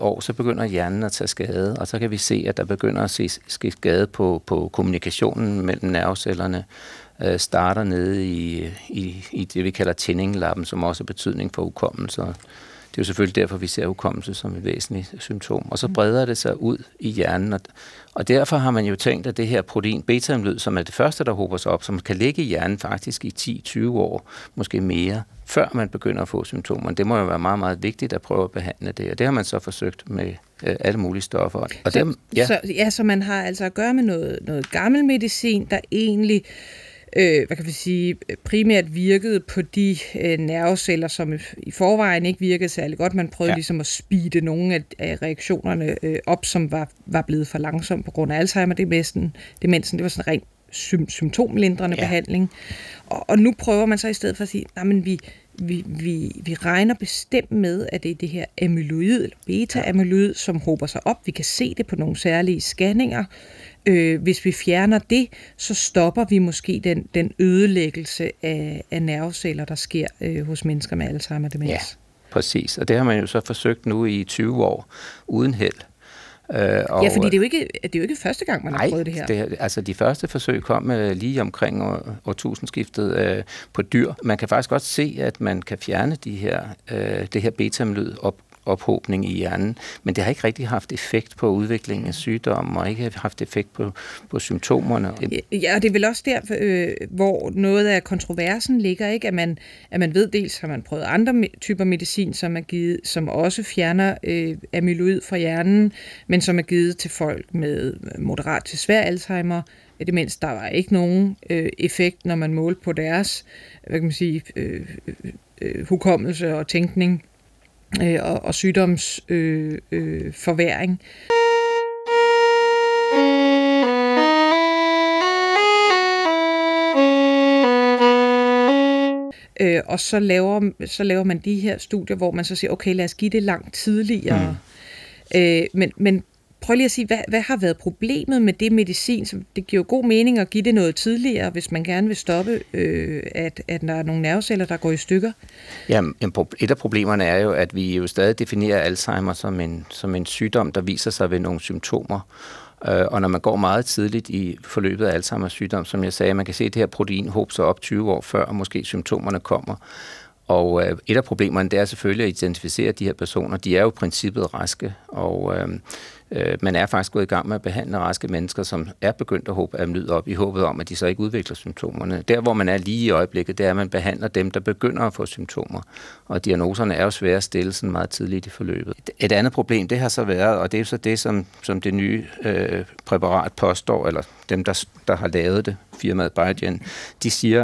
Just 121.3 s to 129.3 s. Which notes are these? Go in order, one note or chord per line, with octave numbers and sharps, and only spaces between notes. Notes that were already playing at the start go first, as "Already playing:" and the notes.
Already playing: A#4
A#4
C#4
B3
D#4
E4
F#4
G#4
F#4
E4
C#4
B3
B3
C#4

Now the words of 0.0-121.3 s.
år, så begynder hjernen at tage skade, og så kan vi se, at der begynder at ske skade på, på kommunikationen mellem nervecellerne, øh, starter nede i, i, i det, vi kalder tændinglappen, som også har betydning for hukommelse. Det er jo selvfølgelig derfor, vi ser hukommelse som et væsentligt symptom. Og så mm. breder det sig ud i hjernen, og, og derfor har man jo tænkt, at det her protein beta som er det første, der hober sig op, som kan ligge i hjernen faktisk i 10-20 år, måske mere, før man begynder at få symptomer. Det må jo være meget, meget vigtigt at prøve at behandle det, og det har man så forsøgt med øh, alle mulige stoffer. Og så, dem, ja. Så, ja, så man har altså at gøre med noget, noget gammel medicin, der egentlig øh, hvad kan vi sige, primært virkede på de øh, nerveceller, som i forvejen ikke virkede særlig godt. Man prøvede ja. ligesom at speede nogle af, af reaktionerne øh, op, som var, var blevet for langsomt på grund af Alzheimer-demensen. Demensen, det var sådan en ren sym- symptomlindrende ja. behandling. Og, og nu prøver man så i stedet for at sige, at vi, vi, vi, vi regner bestemt med, at det er det her amyloid, eller beta-amyloid, som hober sig op. Vi kan se det på nogle særlige scanninger. Øh, hvis vi fjerner det, så stopper vi måske den, den ødelæggelse af, af nerveceller, der sker øh, hos mennesker med Alzheimer demens. Ja, præcis. Og det har man jo så forsøgt nu i 20 år, uden held. Øh, og, ja, fordi det er, jo ikke, det er jo ikke første gang, man nej, har prøvet det her. Det, altså de første forsøg kom øh, lige omkring år, årtusindskiftet øh, på dyr. Man kan faktisk godt se, at man kan fjerne de her, øh, det her beta op ophobning i hjernen, men det har ikke rigtig haft effekt på udviklingen af sygdommen, og ikke haft effekt på, på symptomerne. Ja, og det er vel også der, øh, hvor noget af kontroversen ligger, ikke? At man, at man ved dels, har man prøvet andre typer medicin, som er givet, som også fjerner øh, amyloid fra hjernen, men som er givet til folk med moderat til svær Alzheimer, det mindst der var ikke nogen øh, effekt, når man målte på deres hvad kan man sige, øh, øh, øh hukommelse og tænkning øh, og, og sygdomsforværing.